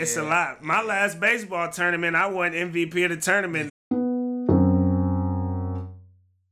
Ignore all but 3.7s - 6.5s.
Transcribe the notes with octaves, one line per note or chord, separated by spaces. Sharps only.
B3
F#2 C4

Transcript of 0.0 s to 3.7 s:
It's a lot. My last baseball tournament, I won MVP of the tournament.